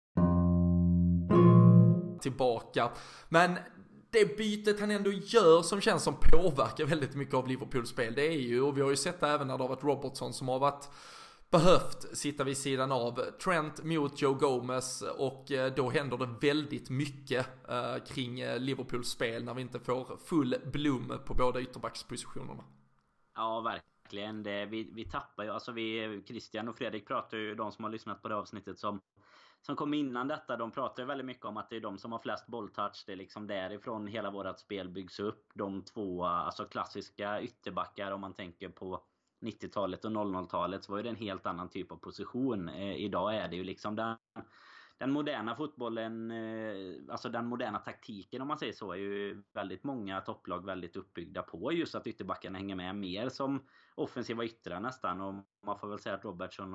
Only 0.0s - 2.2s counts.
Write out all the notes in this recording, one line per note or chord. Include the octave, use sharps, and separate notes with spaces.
F2
A#2 E3 F3 G#3 F4 C#5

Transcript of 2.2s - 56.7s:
tillbaka. Men det bytet han ändå gör som känns som påverkar väldigt mycket av Liverpools spel, det är ju, och vi har ju sett det även när det har varit Robertson som har varit behövt sitta vid sidan av Trent mot Joe Gomez och eh, då händer det väldigt mycket eh, kring eh, Liverpools spel när vi inte får full blom på båda ytterbackspositionerna. Ja, verkligen. Det, vi, vi tappar ju, alltså vi, Christian och Fredrik pratar ju, de som har lyssnat på det avsnittet som som kom innan detta, de pratar ju väldigt mycket om att det är de som har flest bolltouch. Det är liksom därifrån hela vårt spel byggs upp. De två alltså klassiska ytterbackar om man tänker på 90-talet och 00-talet så var det en helt annan typ av position. Eh, idag är det ju liksom den den moderna fotbollen, eh, alltså den moderna taktiken om man säger så, är ju väldigt många topplag väldigt uppbyggda på just att ytterbackarna hänger med mer som offensiva yttrar nästan. Och man får väl säga att Robertson